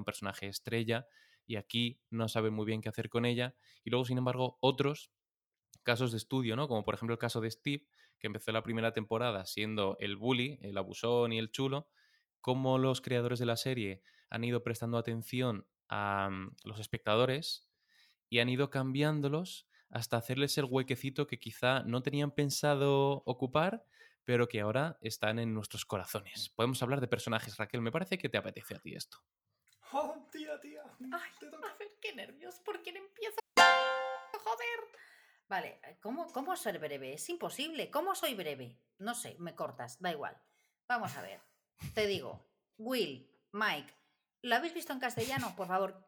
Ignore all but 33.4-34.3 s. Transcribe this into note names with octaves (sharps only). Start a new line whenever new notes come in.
C5 F5 G5 A5